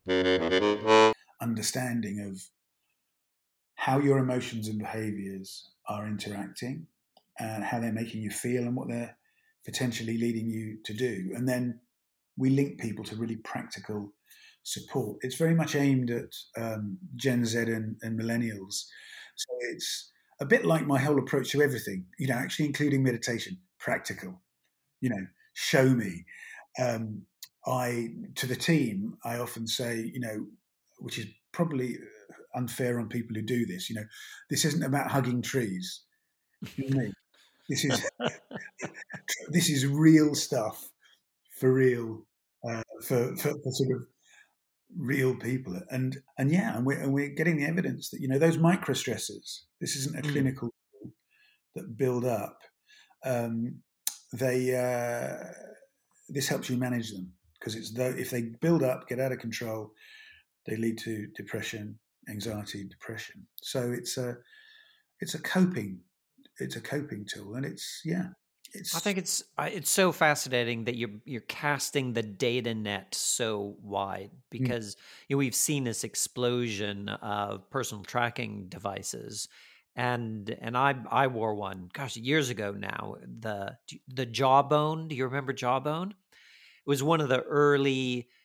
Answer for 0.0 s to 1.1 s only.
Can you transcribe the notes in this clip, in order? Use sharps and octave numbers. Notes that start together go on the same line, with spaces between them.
F#2
F#2
E2
F#2
G#2
A2